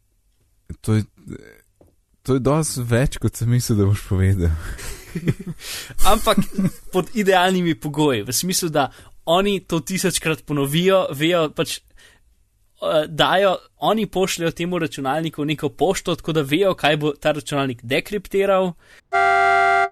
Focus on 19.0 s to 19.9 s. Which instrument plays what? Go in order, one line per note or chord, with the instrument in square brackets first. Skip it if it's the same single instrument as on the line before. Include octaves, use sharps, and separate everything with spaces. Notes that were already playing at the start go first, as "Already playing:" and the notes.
[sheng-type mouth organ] G4 F5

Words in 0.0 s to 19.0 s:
To je, to je dosti več, kot sem mislil, da boš povedal. Ampak pod idealnimi pogoji, v smislu, da oni to tisočkrat ponovijo, vejo pač. uh, Dajo, oni pošljajo temu računalniku neko pošto, tako da vejo, kaj bo ta računalnik dekriptiral,